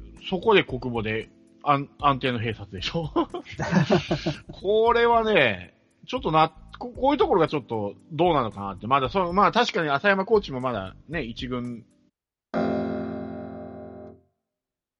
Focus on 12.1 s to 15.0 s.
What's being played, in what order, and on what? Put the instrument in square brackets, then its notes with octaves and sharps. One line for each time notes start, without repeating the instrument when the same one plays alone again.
[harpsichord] A1 F2